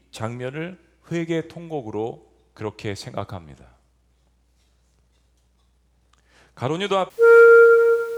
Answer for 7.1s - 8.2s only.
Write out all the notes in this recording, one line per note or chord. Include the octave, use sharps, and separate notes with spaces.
A#4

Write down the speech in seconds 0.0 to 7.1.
장면을 회개 통곡으로 그렇게 생각합니다. 가론유다와